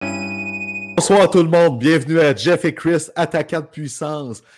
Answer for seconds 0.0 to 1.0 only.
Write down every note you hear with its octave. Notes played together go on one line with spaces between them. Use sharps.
G2 C#4 E4 D#7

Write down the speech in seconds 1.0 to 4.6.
Bonsoir tout le monde, bienvenue à Jeff et Chris, attaquant de puissance,